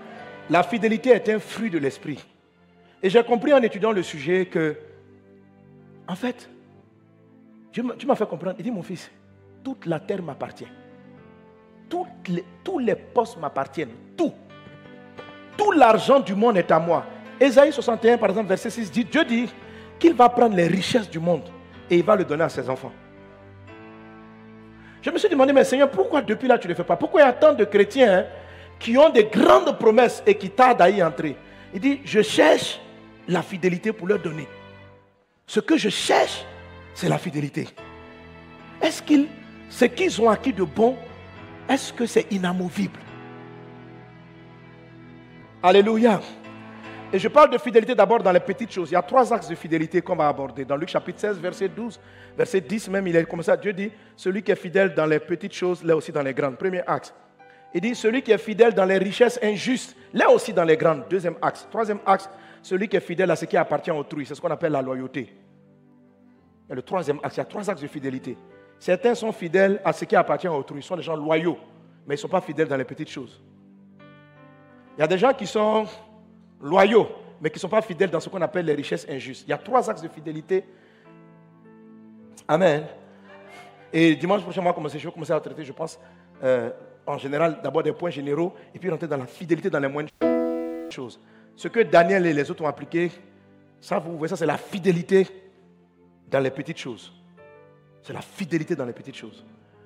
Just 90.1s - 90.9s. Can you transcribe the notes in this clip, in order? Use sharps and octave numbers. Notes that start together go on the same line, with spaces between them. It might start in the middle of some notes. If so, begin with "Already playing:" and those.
B3 E4